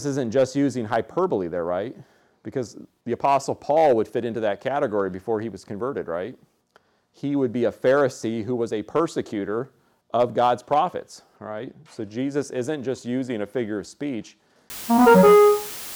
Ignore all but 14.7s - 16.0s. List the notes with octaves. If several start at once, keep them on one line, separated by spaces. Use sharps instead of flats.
A#3
B3
A#4
F#3
G#4